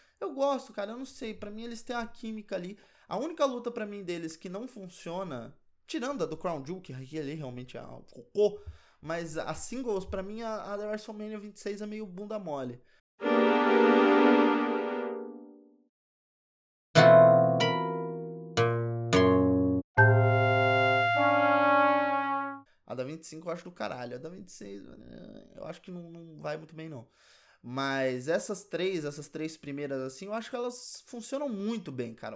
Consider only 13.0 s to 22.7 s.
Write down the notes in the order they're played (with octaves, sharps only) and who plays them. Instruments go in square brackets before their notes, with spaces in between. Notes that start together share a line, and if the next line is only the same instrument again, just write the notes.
[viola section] A#3 B3 D4 G4 G#4 A#4
[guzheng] B2 E3 A3 C4 F4 F#4
A#4 B5
A#2
F#2 C#5 C6
[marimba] A2 A5 G6 [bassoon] C3 [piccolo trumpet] F5
[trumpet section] C#4 [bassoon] D4